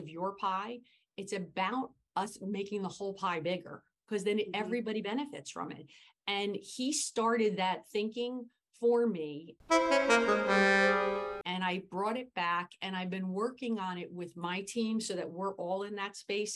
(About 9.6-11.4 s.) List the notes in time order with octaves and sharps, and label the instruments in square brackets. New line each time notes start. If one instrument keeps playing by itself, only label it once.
[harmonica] E4 [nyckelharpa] C5
[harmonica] C#4
A#3
G#3
[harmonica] G3 [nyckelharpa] C5
[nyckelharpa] G#4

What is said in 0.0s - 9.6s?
of your pie it's about us making the whole pie bigger because then mm-hmm. everybody benefits from it and he started that thinking for me